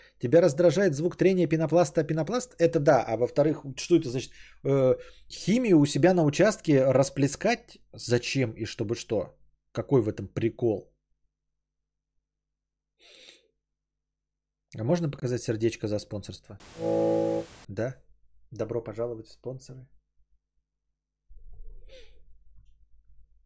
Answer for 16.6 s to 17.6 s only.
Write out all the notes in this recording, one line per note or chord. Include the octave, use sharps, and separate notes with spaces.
A2 E3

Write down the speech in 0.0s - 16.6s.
Тебя раздражает звук трения пенопласта о пенопласт? Это да. А во-вторых, что это значит? Э, химию у себя на участке расплескать? Зачем и чтобы что? Какой в этом прикол? А можно показать сердечко за спонсорство?